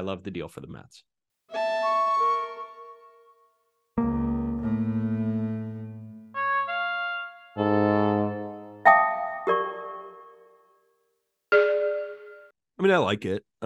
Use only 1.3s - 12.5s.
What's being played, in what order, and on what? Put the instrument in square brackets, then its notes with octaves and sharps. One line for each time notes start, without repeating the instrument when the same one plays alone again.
[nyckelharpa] E5 A5
[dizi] C#6
[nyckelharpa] A#4
[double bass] C#2 [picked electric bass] A#3
[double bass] A2 A3
[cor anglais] C#5
F5
[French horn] G#2 [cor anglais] A4
[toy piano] E5 F5 G5 A5 D6 D#6
G4 A#4 D5 C#6
[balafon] G#4 D5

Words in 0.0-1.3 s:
I love the deal for the Mets.